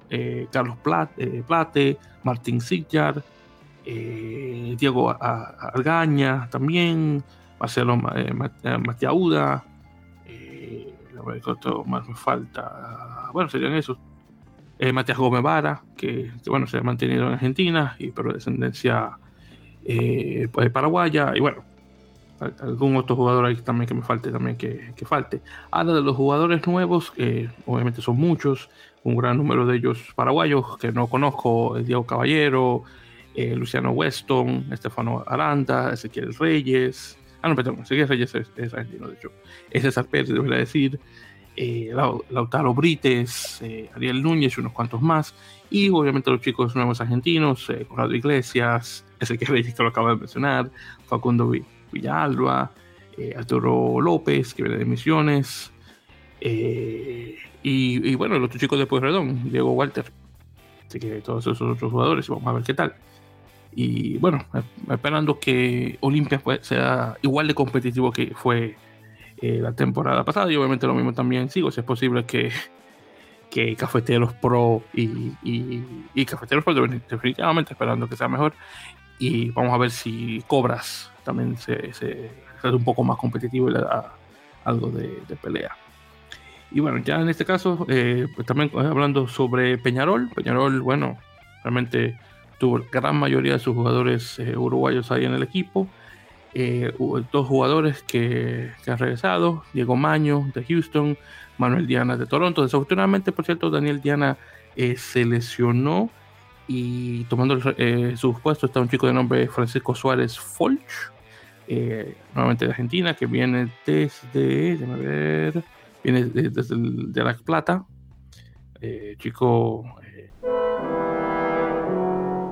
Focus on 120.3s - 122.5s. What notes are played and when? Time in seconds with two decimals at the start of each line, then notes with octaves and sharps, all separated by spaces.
120.44 A3 C4 B4
120.78 D#3 E3 G3 A#3 B3
121.83 D2 C#3 E3 F#3